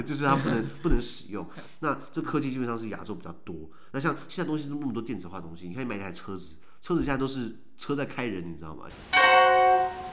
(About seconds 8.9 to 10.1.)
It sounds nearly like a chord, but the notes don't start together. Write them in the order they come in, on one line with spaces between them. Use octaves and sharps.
F#4 C5 F#5 A#5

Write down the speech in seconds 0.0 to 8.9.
就是它不能 不能使用。那这科技基本上是亚洲比较多。那像现在东西都那么多电子化东西，你看你买一台车子，车子现在都是车在开人，你知道吗？